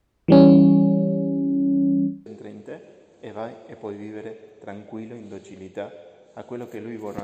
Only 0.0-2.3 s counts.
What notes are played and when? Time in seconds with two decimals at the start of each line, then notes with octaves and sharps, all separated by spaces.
0.28 E3 G3 C#4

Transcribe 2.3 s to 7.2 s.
entra in te e vai e puoi vivere tranquillo, in docilità a quello che Lui vorrà